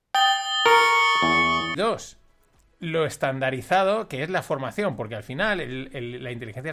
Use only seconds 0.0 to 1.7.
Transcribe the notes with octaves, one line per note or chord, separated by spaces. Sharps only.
G5 D#6 A6 G7
A#4 C#6 C#7 G7
E2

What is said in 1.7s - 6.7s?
dos, lo estandarizado que es la formación, porque al final la inteligencia